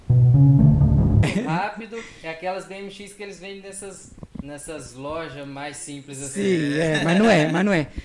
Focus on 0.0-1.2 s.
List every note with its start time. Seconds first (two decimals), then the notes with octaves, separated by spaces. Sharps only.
0.10 B2
0.34 C#3
0.59 D1 D2 D3 A3
0.80 D1
0.98 D1 A#1 G#2 F#3